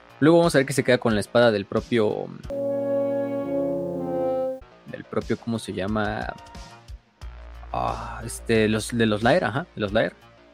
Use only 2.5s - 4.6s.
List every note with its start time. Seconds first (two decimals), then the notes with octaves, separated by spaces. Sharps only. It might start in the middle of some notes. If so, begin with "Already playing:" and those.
Already playing: A#2 G3 C#4 C#5
3.42 F2 C#3 F3
3.93 C4 C5